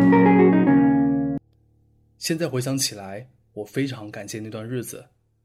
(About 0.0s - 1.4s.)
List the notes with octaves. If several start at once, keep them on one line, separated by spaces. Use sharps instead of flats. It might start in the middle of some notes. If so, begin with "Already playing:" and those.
Already playing: A#2 F#3 A#3 C#4
A#4
G#4
F#4
D#4
D#2 C#3 A#3 C#4